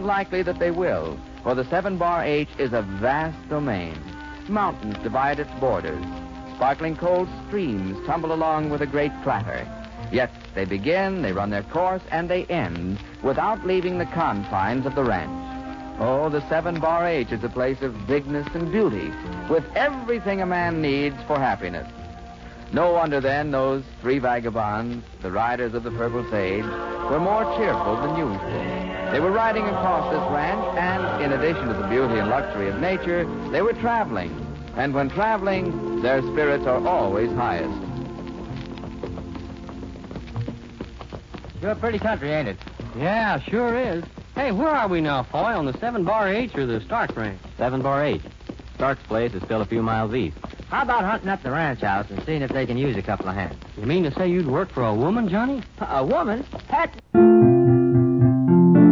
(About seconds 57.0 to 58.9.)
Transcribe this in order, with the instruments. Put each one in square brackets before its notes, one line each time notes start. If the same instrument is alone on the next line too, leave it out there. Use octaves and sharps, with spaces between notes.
[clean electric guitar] A3 F4
C3
C3
C3
C3
F3
A3 D4